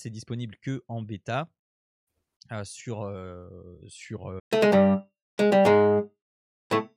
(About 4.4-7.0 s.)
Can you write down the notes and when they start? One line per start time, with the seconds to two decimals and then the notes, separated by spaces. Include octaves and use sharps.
4.53 A3
4.62 G#3
4.72 G2 G3
5.39 G#3
5.52 G3
5.65 G#2 G#3
6.71 A2 A3